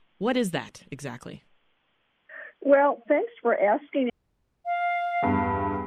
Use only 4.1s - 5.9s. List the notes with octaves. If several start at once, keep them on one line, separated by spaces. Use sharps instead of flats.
F5
E2 G2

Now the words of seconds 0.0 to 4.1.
What is that exactly? Well, thanks for asking.